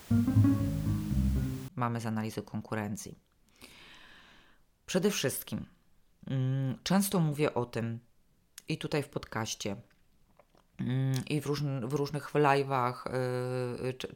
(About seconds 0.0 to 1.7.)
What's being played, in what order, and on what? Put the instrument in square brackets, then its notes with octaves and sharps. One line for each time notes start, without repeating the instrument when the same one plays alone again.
[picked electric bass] G#2 A#3
C4
G#2
C#4
G#1
G#2
C2
C3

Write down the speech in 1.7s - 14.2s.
mamy z analizy konkurencji? Przede wszystkim, hmm, często mówię o tym i tutaj w podcaście, Mm, i w, w różnych live'ach yy, czy,